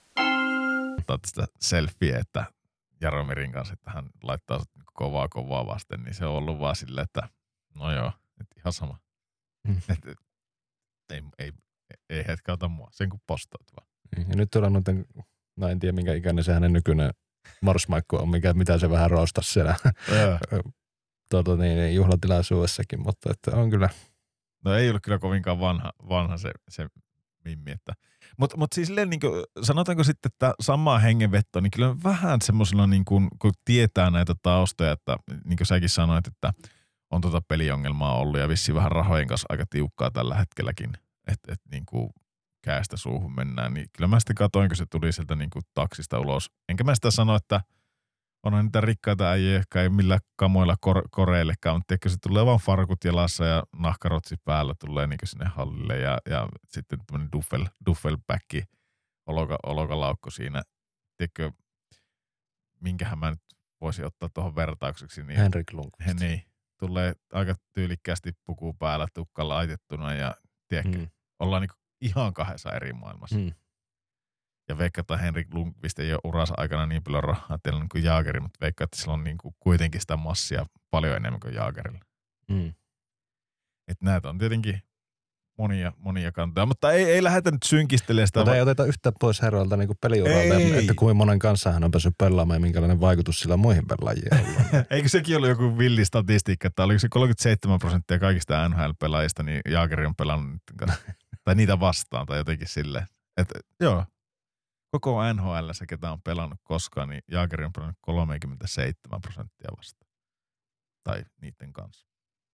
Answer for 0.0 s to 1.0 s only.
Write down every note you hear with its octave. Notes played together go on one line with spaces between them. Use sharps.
C4 D#4 G5 B5 C6 E6 F6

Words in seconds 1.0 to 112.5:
ottaa tästä selfie, että Jaromirin kanssa, että hän laittaa kovaa kovaa vasten, niin se on ollut vaan sillä, että no joo, et ihan sama. Mm. Et, et, ei, ei, ei hetkä ota mua, sen kun postaat vaan. Ja nyt tuolla noiden, no en tiedä minkä ikäinen se hänen nykyinen marsmaikku on, mikä, mitä se vähän roostasi siellä tuota, niin, niin, juhlatilaisuudessakin, mutta että on kyllä, No ei ollut kyllä kovinkaan vanha, vanha se, se mimmi. Että. Mutta mut siis niin kuin, sanotaanko sitten, että samaa hengenvettoa, niin kyllä vähän semmoisella, niin kuin, kun tietää näitä taustoja, että niin kuin säkin sanoit, että on tuota peliongelmaa ollut ja vissiin vähän rahojen kanssa aika tiukkaa tällä hetkelläkin, että et, niin kuin käästä suuhun mennään, niin kyllä mä sitten katoin, kun se tuli sieltä niin kuin taksista ulos. Enkä mä sitä sano, että onhan niitä rikkaita äijä, jotka ei millään kamoilla kor- koreillekaan, mutta tiedätkö, se tulee vaan farkut jalassa ja nahkarotsi päällä tulee niin sinne hallille ja, ja sitten tämmöinen duffel, duffelbacki, oloka, olokalaukko siinä. Tiedätkö, minkähän mä nyt voisin ottaa tuohon vertaukseksi, niin Henrik Lundqvist. he, niin, tulee aika tyylikkäästi puku päällä, tukka laitettuna ja tiedätkö, Mm. ollaan niin ihan kahdessa eri maailmassa. Mm. Ja veikka, että Henrik Lundqvist ei ole uransa aikana niin paljon rahaa teillä kuin Jaageri, mutta veikka, että sillä on niin kuin kuitenkin sitä massia paljon enemmän kuin Jaagerilla. Mm. Että näitä on tietenkin monia, monia kantoja, mutta ei, ei lähdetä nyt synkistelemään sitä. Mutta ei oteta yhtään pois herralta niin peliuralta, Ei. että kuinka monen kanssa hän on päässyt pelaamaan ja minkälainen vaikutus sillä on muihin pelaajiin ollut. Eikö sekin ollut joku villi statistiikka, että oliko se 37 prosenttia kaikista NHL-pelaajista, niin Jaageri on pelannut niiden kanssa, tai niitä vastaan tai jotenkin silleen. Että joo, koko NHL, ketä on pelannut koskaan, niin Jaageri on pelannut 37 prosenttia vastaan. Tai niiden kanssa.